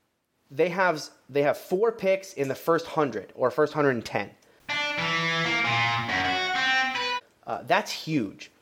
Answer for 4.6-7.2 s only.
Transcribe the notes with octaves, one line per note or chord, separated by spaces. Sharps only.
D4
E3
A#3
A#2
F#2
F#4
C4
B4